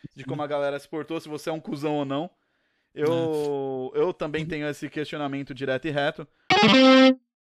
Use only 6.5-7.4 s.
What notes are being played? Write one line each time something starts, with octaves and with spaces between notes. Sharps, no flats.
F#4
G#4
A3
G3
C4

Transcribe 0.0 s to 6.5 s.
de como a galera se portou, se você é um cuzão ou não. Eu, eu também tenho esse questionamento direto e reto,